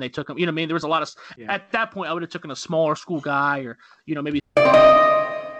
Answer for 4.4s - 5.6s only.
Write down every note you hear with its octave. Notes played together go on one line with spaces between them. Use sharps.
D5
C4
D#5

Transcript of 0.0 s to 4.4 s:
they took him. You know, I mean, there was a lot of Yeah. at that point I would have taken a smaller school guy, or you know, maybe